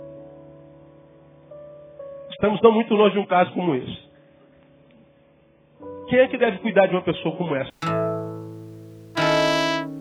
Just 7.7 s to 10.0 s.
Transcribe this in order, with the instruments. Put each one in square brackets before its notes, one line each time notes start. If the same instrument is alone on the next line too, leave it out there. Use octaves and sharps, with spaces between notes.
[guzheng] A2 E3
[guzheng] D#3 C#4 A4 [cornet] E4